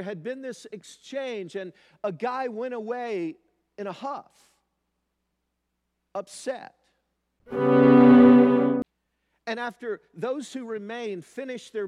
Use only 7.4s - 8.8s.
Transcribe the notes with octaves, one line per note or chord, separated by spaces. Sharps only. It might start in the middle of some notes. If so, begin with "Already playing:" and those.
C#3 G3 B3 C#4